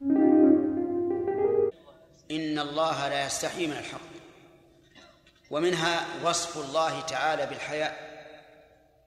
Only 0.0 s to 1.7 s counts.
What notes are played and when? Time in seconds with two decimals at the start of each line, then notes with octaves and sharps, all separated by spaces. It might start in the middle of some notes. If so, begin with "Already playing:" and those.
Already playing: C#4
0.10 D#4
0.16 G4
0.21 F4
0.32 D#4
0.43 C#4
0.77 F4
1.10 G4
1.27 G4
1.38 G#4
1.44 A#4